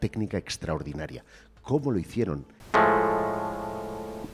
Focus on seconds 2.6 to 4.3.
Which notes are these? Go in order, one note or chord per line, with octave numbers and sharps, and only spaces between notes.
A2 F3 G#3 A3